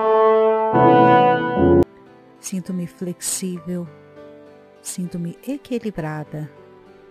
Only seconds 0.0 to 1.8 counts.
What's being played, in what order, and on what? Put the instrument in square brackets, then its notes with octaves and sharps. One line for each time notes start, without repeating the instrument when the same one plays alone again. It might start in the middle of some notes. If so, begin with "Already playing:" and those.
Already playing: [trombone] A3
[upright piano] C3 E3 A3 C#4 E4 [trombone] B3
[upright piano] F2 C#3 F3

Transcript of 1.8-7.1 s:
Sinto-me flexível. Sinto-me equilibrada.